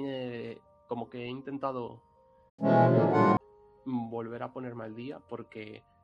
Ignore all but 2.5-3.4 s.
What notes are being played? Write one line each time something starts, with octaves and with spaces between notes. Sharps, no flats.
B2 E3 F3 G#3 A3 C#4
A#2 D3 F#3 A#3
A2 G3 D4 F4 F#5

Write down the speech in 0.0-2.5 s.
como que he intentado